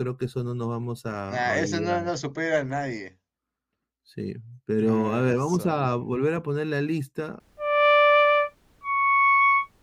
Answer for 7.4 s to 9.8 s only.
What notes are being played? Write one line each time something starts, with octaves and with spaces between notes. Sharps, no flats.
D5
C#6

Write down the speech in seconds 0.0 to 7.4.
Creo que eso no nos vamos a. Nah, a eso no lo supera a nadie. Sí, pero a ver, vamos a volver a poner la lista.